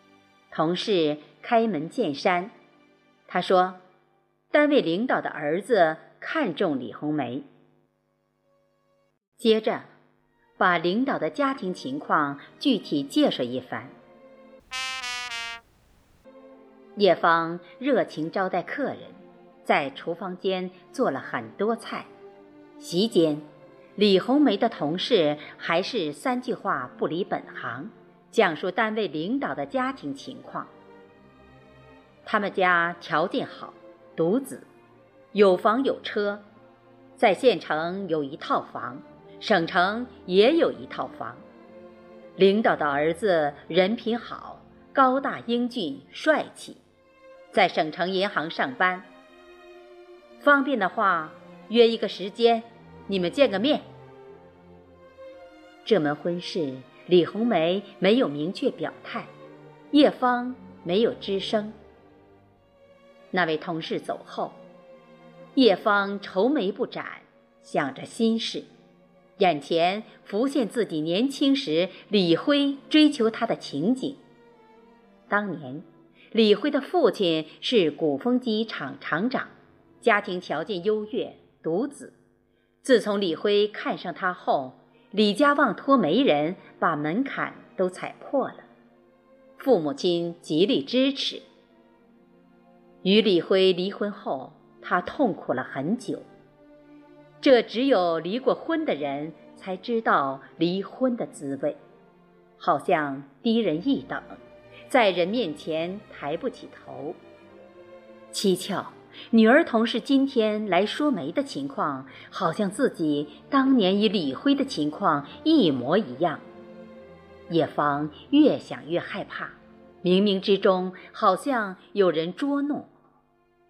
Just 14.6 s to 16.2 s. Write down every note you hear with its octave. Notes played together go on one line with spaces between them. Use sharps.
C4
B3
A#3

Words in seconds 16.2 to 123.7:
叶芳热情招待客人，在厨房间做了很多菜，席间。李红梅的同事还是三句话不离本行，讲述单位领导的家庭情况。他们家条件好，独子，有房有车，在县城有一套房，省城也有一套房。领导的儿子人品好，高大英俊，帅气，在省城银行上班。方便的话，约一个时间。你们见个面。这门婚事李红梅没有明确表态，叶芳没有吱声。那位同事走后，叶芳愁眉不展，想着心事，眼前浮现自己年轻时李辉追求她的情景。当年，李辉的父亲是鼓风机厂厂长，家庭条件优越，独子。自从李辉看上他后，李家旺托媒人把门槛都踩破了，父母亲极力支持。与李辉离婚后，他痛苦了很久。这只有离过婚的人才知道离婚的滋味，好像低人一等，在人面前抬不起头。蹊跷。女儿同事今天来说媒的情况，好像自己当年与李辉的情况一模一样。叶芳越想越害怕，冥冥之中好像有人捉弄。